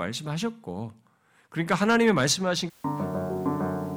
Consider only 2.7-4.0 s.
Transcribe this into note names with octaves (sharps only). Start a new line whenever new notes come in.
D3 A#5
F#2
F#2
F#3
D3
F#2